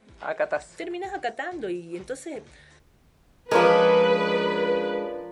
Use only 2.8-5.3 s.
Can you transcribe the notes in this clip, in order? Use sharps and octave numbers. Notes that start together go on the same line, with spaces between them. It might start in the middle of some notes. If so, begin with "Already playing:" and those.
F3 G#3 C#4 D4 A#4 B4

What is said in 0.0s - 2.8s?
Acatás. terminás acatando y entonces